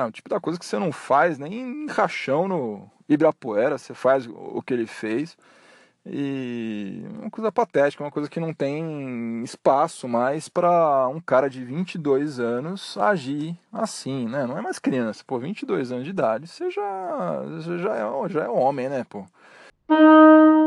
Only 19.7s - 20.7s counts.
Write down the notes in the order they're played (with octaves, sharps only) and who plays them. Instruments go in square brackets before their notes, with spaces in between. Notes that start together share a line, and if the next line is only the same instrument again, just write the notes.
[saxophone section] D#4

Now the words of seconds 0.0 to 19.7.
O tipo da coisa que você não faz nem em rachão no Ibirapuera, você faz o que ele fez. E uma coisa patética, uma coisa que não tem espaço mais para um cara de 22 anos agir assim, né? Não é mais criança, pô, 22 anos de idade, você já, você já, é, já é homem, né, pô?